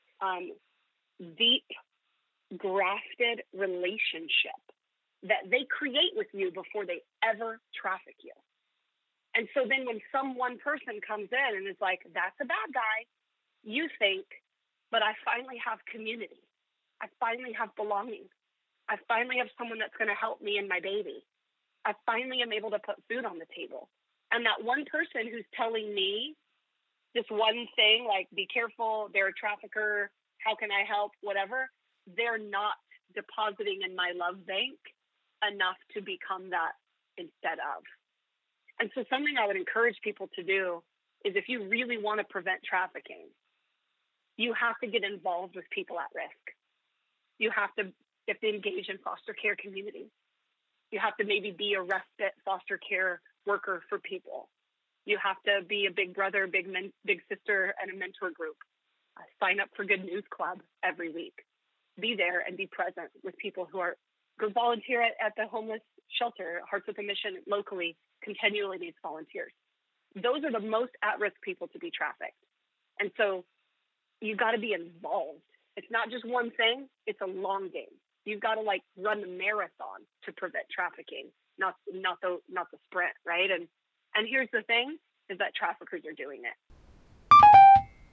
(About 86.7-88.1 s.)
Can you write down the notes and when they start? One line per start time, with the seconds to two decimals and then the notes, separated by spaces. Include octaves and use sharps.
87.31 D6
87.43 G#5
87.54 G5